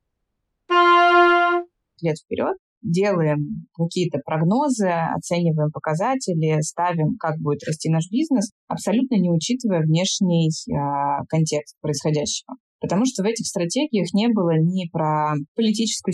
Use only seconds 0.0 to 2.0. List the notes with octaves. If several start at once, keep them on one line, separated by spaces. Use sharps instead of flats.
F4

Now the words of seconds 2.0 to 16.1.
лет вперед, делаем какие-то прогнозы, оцениваем показатели, ставим, как будет расти наш бизнес, абсолютно не учитывая внешний э, контекст происходящего. Потому что в этих стратегиях не было ни про политическую